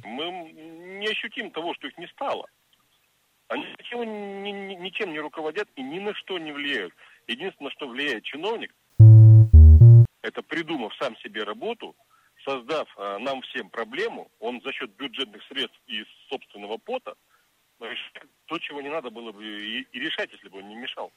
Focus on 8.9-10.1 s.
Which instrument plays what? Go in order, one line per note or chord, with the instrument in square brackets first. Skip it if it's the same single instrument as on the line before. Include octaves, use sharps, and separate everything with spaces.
[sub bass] A2
D#2
A#2